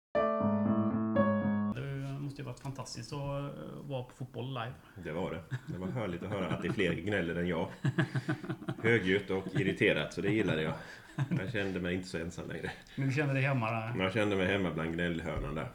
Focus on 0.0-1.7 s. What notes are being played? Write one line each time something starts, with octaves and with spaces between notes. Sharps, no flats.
A3 D5
G#2
A2
A2
G#2 C#5
G#2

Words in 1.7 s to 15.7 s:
Det måste ju varit fantastiskt att eh, vara på fotboll live. Det var det. Det var härligt att höra att det är fler gnäller än jag. Högljutt och irriterat, så det gillade jag. Jag kände mig inte så ensam längre. Men vi känner dig hemma där. Jag kände mig hemma bland gnällhörnan där.